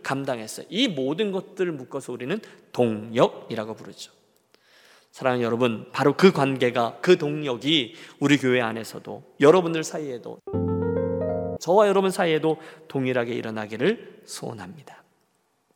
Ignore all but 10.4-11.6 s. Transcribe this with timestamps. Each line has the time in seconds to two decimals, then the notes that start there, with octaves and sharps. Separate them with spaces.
10.47 G4
10.53 G2 F3 A3 C4 A4
10.68 A4
10.82 A#4
10.97 C5
11.21 D#5
11.29 F5